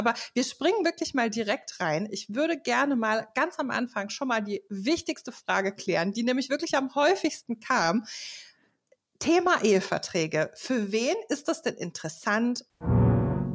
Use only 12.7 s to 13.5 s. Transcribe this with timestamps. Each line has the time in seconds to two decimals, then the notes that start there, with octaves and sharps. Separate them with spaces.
12.83 A#1 E2 A#2 C#3 F#3